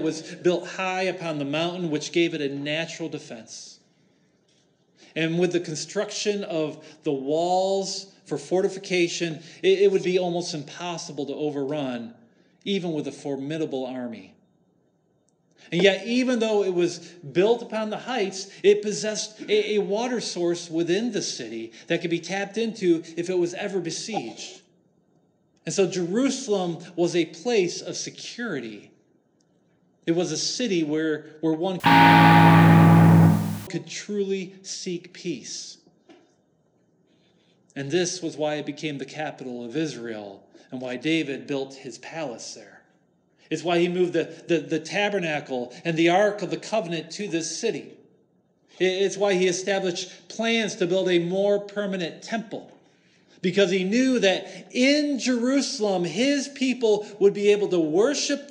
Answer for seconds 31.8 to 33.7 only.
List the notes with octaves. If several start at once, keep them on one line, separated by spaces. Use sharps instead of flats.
G#2 E3 C#4 G#5 A#5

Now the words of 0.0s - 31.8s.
was built high upon the mountain, which gave it a natural defense. And with the construction of the walls for fortification, it, it would be almost impossible to overrun, even with a formidable army. And yet, even though it was built upon the heights, it possessed a, a, water source within the city that could be tapped into if it was ever besieged. And so, Jerusalem was a place of security it was a city where, where one